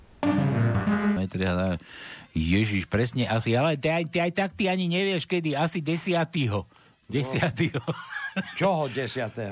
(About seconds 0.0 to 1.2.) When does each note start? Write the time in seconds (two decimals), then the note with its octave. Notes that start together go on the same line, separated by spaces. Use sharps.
0.23 G2 C3 F3 D4
0.38 C#3
0.52 A#2
0.74 G2 F#4
0.87 B2 G#3 A#3